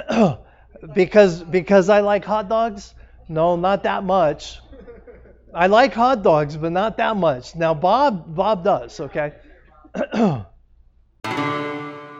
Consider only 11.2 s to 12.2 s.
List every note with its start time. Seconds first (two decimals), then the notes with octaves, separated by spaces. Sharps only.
11.24 A2
11.31 F#3
11.37 D3